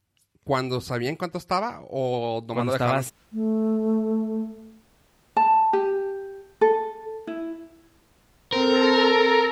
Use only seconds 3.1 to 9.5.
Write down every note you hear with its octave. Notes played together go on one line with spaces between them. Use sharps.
A3
A5
G4
A4
E4
C4 A4 A#4 A#5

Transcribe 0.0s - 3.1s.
cuando sabían cuánto estaba o nomás cuando lo estaba a dejaron?